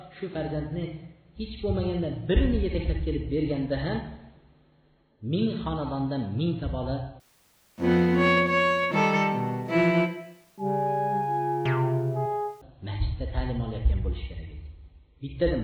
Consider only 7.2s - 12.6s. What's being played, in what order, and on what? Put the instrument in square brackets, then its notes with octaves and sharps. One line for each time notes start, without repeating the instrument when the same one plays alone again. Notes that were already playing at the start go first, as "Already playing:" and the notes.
[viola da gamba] F2 B3 C4
C#5
C#5
D#3 G3 A4
B2
E3 F3 E4
[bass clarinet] C#3 [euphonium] G3 [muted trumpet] G#5
[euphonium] F4
[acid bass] C3
[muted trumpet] G#4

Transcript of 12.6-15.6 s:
masjidda ta'lim olayotgan bo'lishi kerak edi bittadan